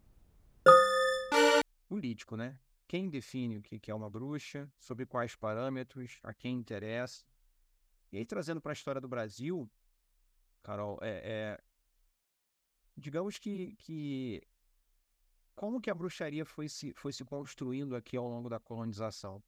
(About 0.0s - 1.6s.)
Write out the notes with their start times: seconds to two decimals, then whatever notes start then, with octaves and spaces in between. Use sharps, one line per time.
0.66 C5 D#6 A6
1.32 D4 A#4 F#6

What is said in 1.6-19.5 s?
político, né? Quem define o que é uma bruxa, sobre quais parâmetros, a quem interessa. E aí, trazendo para a história do Brasil, Carol, é, é digamos que, que como que a bruxaria foi se, foi se construindo aqui ao longo da colonização?